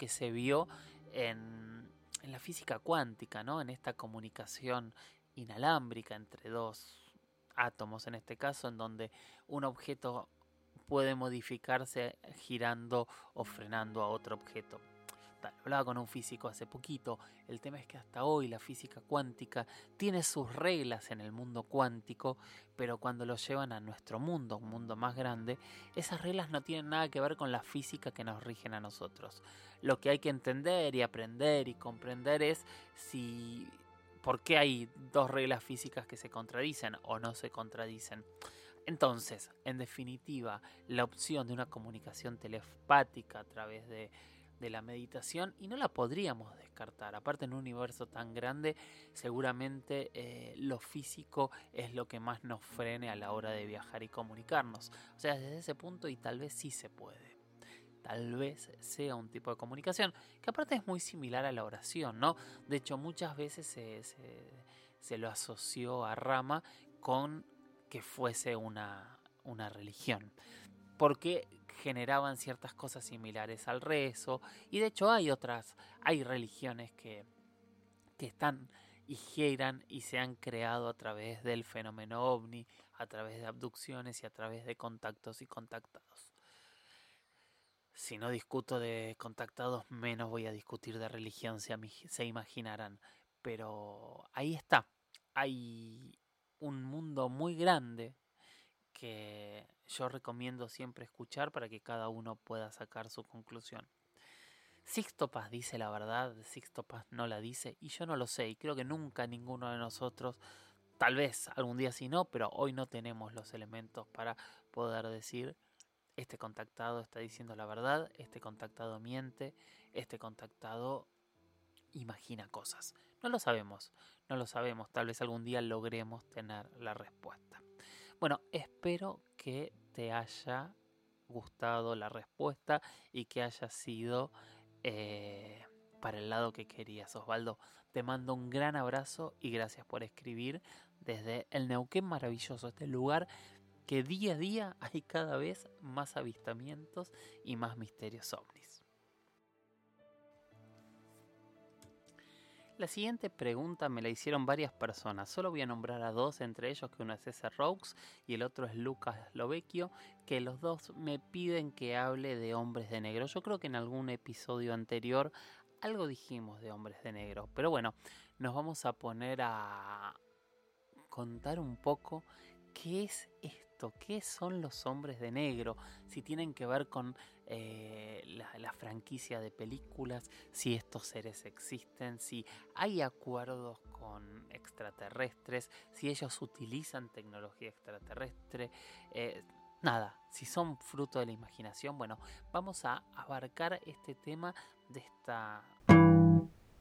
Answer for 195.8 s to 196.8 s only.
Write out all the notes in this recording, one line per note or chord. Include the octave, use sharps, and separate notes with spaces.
G2 E3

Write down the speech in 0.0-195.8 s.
que se vio en, en la física cuántica, ¿no? En esta comunicación inalámbrica entre dos átomos en este caso, en donde un objeto puede modificarse girando o frenando a otro objeto. hablaba con un físico hace poquito, el tema es que hasta hoy la física cuántica tiene sus reglas en el mundo cuántico, pero cuando lo llevan a nuestro mundo, un mundo más grande, esas reglas no tienen nada que ver con la física que nos rigen a nosotros. Lo que hay que entender y aprender y comprender es si por qué hay dos reglas físicas que se contradicen o no se contradicen. Entonces, en definitiva, la opción de una comunicación telepática a través de, la meditación y no la podríamos descartar. Aparte en un universo tan grande, seguramente eh, lo físico es lo que más nos frene a la hora de viajar y comunicarnos. O sea, desde ese punto y tal vez sí se puede tal vez sea un tipo de comunicación, que aparte es muy similar a la oración, ¿no? De hecho, muchas veces se, lo asoció a Rama con que fuese una, una religión porque generaban ciertas cosas similares al rezo y de hecho hay otras, hay religiones que, que están y giran y se han creado a través del fenómeno ovni, a través de abducciones y a través de contactos y contactados. Si no discuto de contactados, menos voy a discutir de religión, se, se imaginarán. Pero ahí está. Hay un mundo muy grande que yo recomiendo siempre escuchar para que cada uno pueda sacar su conclusión. Sixto Paz dice la verdad, Sixto Paz no la dice y yo no lo sé y creo que nunca ninguno de nosotros, tal vez algún día sí no, pero hoy no tenemos los elementos para poder decir este contactado está diciendo la verdad, este contactado miente, este contactado imagina cosas. No lo sabemos, no lo sabemos, tal vez algún día logremos tener la respuesta. Bueno, espero que te haya gustado la respuesta y que haya sido eh, para el lado que querías, Osvaldo. Te mando un gran abrazo y gracias por escribir desde el Neuquén maravilloso, este lugar que día a día hay cada vez más avistamientos y más misterios ovnis. La siguiente pregunta me la hicieron varias personas, solo voy a nombrar a dos, entre ellos que uno es César Raux y el otro es Lucas Lovecchio, que los dos me piden que hable de hombres de negro. Yo creo que en algún episodio anterior algo dijimos de hombres de negro, pero bueno, nos vamos a poner a contar un poco qué es esto, qué son los hombres de negro, si tienen que ver con eh, la, franquicia de películas, si estos seres existen, si hay acuerdos con extraterrestres, si ellos utilizan tecnología extraterrestre. Eh, nada, si son fruto de la imaginación, bueno, vamos a abarcar este tema de esta